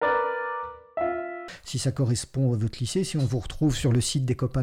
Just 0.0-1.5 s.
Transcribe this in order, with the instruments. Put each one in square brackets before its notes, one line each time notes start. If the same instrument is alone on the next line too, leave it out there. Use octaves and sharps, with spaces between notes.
[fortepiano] A#4 B4 D5
F4 E5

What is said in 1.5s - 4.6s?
si ça correspond à votre lycée, si on vous retrouve sur le site des copains